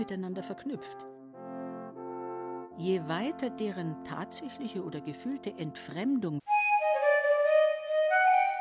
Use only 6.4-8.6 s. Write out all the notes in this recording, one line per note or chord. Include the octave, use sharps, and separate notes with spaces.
G#5
D#5
C#5
D5
D5
D#5
D#5
F#5
G#5
G5